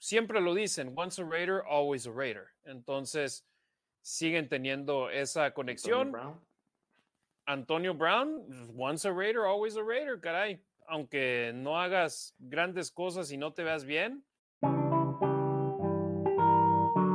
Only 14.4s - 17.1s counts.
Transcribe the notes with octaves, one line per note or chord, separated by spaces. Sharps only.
C#2 C#3 E3 G3 C#4
D4
E4
C#2 C#3 E3 G3 G4
G2 E3 G3
G4
G2 E3 G3 A#4
D3 F#3